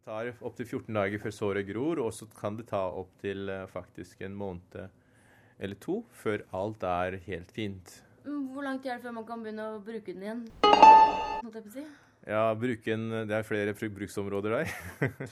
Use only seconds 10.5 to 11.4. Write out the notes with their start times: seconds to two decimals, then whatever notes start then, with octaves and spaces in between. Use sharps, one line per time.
10.64 G#4
10.73 A#5
10.82 A5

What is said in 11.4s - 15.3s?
holdt jeg på å si? Ja, bruken, det er flere bruksområder der.